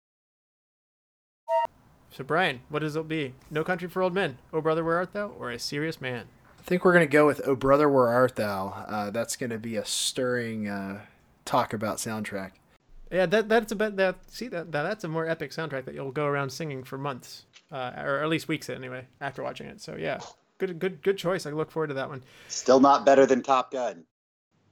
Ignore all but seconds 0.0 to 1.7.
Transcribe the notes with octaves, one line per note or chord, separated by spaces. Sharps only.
E5 A#5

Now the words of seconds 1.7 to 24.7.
So, Brian, what does it be? No Country for Old Men, Oh Brother, Where Art Thou, or A Serious Man? I think we're going to go with Oh Brother, Where Art Thou? Uh, that's going to be a stirring uh, talk about soundtrack. Yeah, that that's about that. See that, that that's a more epic soundtrack that you'll go around singing for months, uh, or at least weeks anyway after watching it. So yeah, good good good choice. I look forward to that one. Still not better than Top Gun.